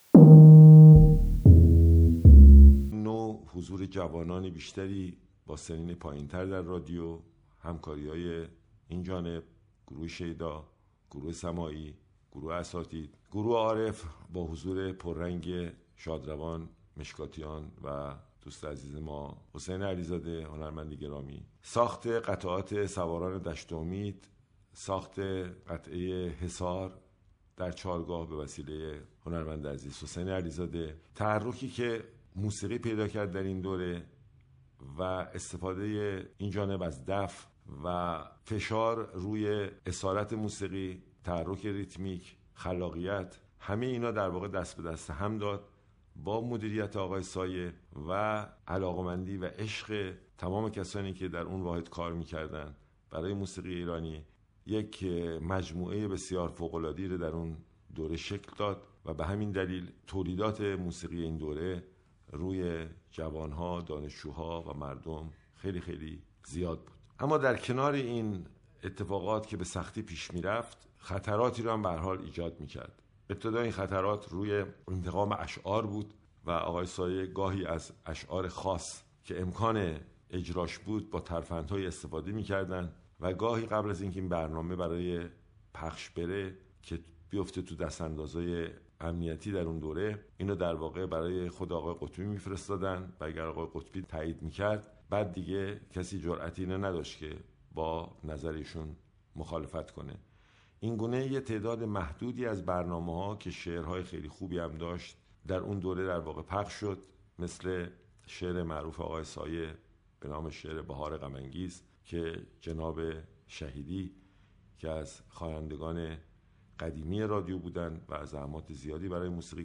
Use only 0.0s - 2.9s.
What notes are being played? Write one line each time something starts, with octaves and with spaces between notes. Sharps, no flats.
D#3
D#1
E2
C#2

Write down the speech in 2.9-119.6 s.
نو حضور جوانان بیشتری با سنین پایینتر در رادیو همکاری های این جانب گروه شیدا گروه سمایی گروه اساتید گروه عارف با حضور پررنگ شادروان مشکاتیان و دوست عزیز ما حسین علیزاده هنرمند گرامی. ساخت قطعات سواران دشت امید ساخت قطعه حصار در چارگاه به وسیله هنرمند عزیز حسین علیزاده. تحرکی که موسیقی پیدا کرد در این دوره و استفاده این جانب از دف و فشار روی اسارت موسیقی تحرک ریتمیک خلاقیت همه اینا در واقع دست به دست هم داد با مدیریت آقای سایه و علاقمندی و عشق تمام کسانی که در اون واحد کار می‌کردن برای موسیقی ایرانی. یک مجموعه بسیار فوق‌العاده‌ای رو در اون دوره شکل داد و به همین دلیل تولیدات موسیقی این دوره روی جوانها، دانشجوها و مردم خیلی خیلی زیاد بود. اما در کنار این اتفاقات که به سختی پیش می‌رفت خطراتی رو هم به حال ایجاد می‌کرد. ابتدا این خطرات روی انتقام اشعار بود و آقای سایه گاهی از اشعار خاص که امکان اجراش بود با ترفندهای استفاده می‌کردن و گاهی قبل از اینکه این برنامه برای پخش بره که بیفته تو دست اندازای امنیتی در اون دوره اینو در واقع برای خود آقای قطبی میفرستادن و اگر آقای قطبی تایید می‌کرد بعد دیگه کسی جرأتی اینو نداشت که با نظرشون مخالفت کنه. این گونه یه تعداد محدودی از برنامه ها که شعرهای خیلی خوبی هم داشت در اون دوره در واقع پخش شد مثل شعر معروف آقای سایه به نام شعر بهار غمانگیز که جناب شهیدی که از خوانندگان قدیمی رادیو بودن و زحمات زیادی برای موسیقی